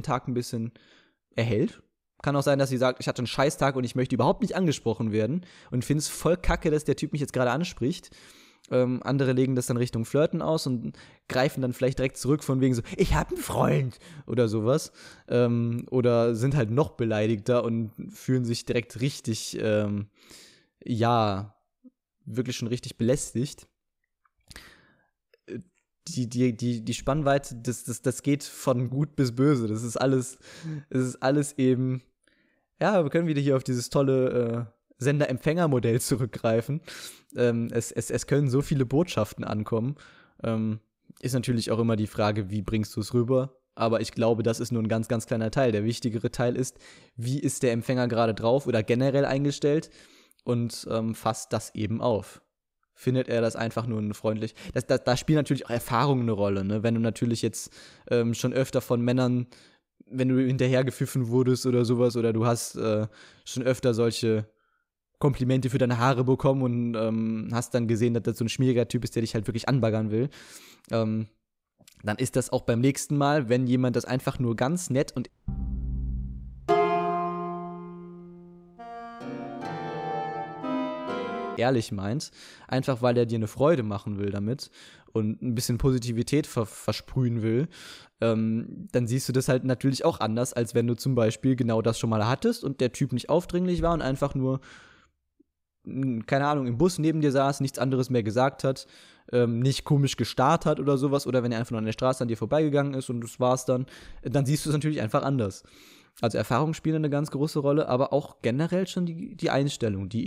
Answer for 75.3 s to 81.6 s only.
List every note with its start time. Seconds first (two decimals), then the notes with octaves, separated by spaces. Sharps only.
75.48 D#1 A#1 C3 G3
76.69 F3 G#4 F5 C6
78.79 A#3
79.20 A#2 C#3 B3 A#4
79.61 D#3 E3 A4 G5
80.63 C4 D#4 E4
81.07 G#3 A#3 F4 G4 B4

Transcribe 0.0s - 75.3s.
Tag ein bisschen erhellt. Kann auch sein, dass sie sagt, ich hatte einen scheiß Tag und ich möchte überhaupt nicht angesprochen werden und finde es voll kacke, dass der Typ mich jetzt gerade anspricht. Ähm, andere legen das dann Richtung Flirten aus und greifen dann vielleicht direkt zurück von wegen so, ich hab einen Freund oder sowas. Ähm, oder sind halt noch beleidigter und fühlen sich direkt richtig, ähm, ja, wirklich schon richtig belästigt. Die, die, die, die Spannweite, das, das, das geht von gut bis böse. Das ist alles, das ist alles eben, ja, wir können wieder hier auf dieses tolle, äh, Sender-Empfänger-Modell zurückgreifen. Ähm, es, es, es können so viele Botschaften ankommen. Ähm, ist natürlich auch immer die Frage, wie bringst du es rüber? Aber ich glaube, das ist nur ein ganz, ganz kleiner Teil. Der wichtigere Teil ist, wie ist der Empfänger gerade drauf oder generell eingestellt und ähm, fasst das eben auf. Findet er das einfach nur freundlich? Das, das, da spielen natürlich auch Erfahrungen eine Rolle. Ne? Wenn du natürlich jetzt ähm, schon öfter von Männern, wenn du hinterhergepfiffen wurdest oder sowas, oder du hast äh, schon öfter solche Komplimente für deine Haare bekommen und ähm, hast dann gesehen, dass das so ein schmieriger Typ ist, der dich halt wirklich anbaggern will. Ähm, dann ist das auch beim nächsten Mal, wenn jemand das einfach nur ganz nett und